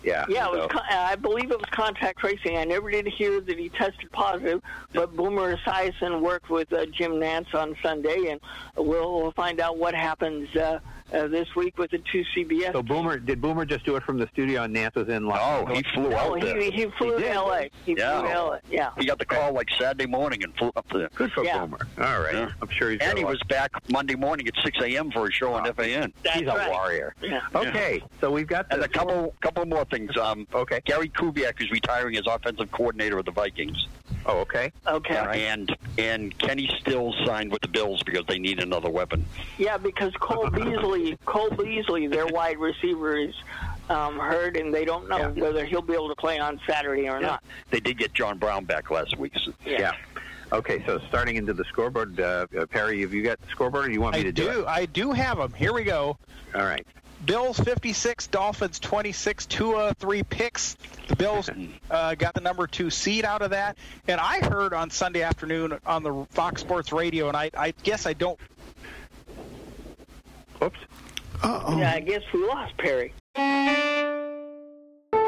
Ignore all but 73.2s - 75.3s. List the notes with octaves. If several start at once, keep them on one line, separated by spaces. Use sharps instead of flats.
C#4
D4
A4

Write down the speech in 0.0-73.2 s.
Yeah. Yeah, it was. Con- I believe it was contact tracing. I never did hear that he tested positive, but Boomer Esiason worked with uh, Jim Nantz on Sunday, and we'll, we'll find out what happens uh, uh, this week with the two CBS. so Boomer did Boomer just do it from the studio and Nantz was in Los Oh, he flew no, out there. he, he flew He to? L.A. He Yeah. Flew to L.A. Yeah. He got the call like Saturday morning and flew up there. Good for Yeah. Boomer. All right. Yeah. I'm sure he's And he was back Monday morning at 6 a.m. for a show on FAN. That's he's a right. warrior. Yeah. Okay, so we've got And a couple couple more things. Um, Okay. Gary Kubiak is retiring as offensive coordinator of the Vikings. Oh, okay. Okay. And and Kenny Stills signed with the Bills because they need another weapon. Yeah, because Cole Beasley, Cole Beasley, their wide receiver is um, hurt, and they don't know Yeah. whether he'll be able to play on Saturday or not. They did get John Brown back last week. so- Yeah. Okay, so starting into the scoreboard, uh, uh, Perry, have you got the scoreboard, or do you want me I to do, do, I do have them. Here we go. All right. Bills 56, Dolphins 26, Tua three picks. The Bills uh, got the number two seed out of that. And I heard on Sunday afternoon on the Fox Sports Radio, and I, I guess I don't. Oops. Uh-oh. Yeah, I guess we lost Perry.